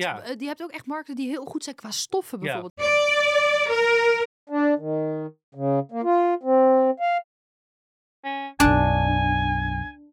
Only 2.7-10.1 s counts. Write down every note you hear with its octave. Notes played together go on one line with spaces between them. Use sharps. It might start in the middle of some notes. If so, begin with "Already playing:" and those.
D5
A#4
D4
D#3
C#3
A#3
F4
C4
F5
C#4
B1 F#2 D4 G#5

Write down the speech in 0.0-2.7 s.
Ja. Eh, Die hebt ook echt markten die heel goed zijn qua stoffen bijvoorbeeld.